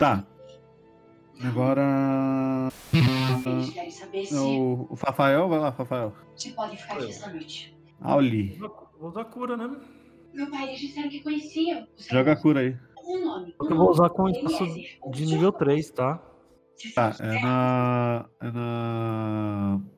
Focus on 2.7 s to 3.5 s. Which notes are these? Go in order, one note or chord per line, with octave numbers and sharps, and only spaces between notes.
E3
B2
C3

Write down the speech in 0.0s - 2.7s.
Tá. Agora.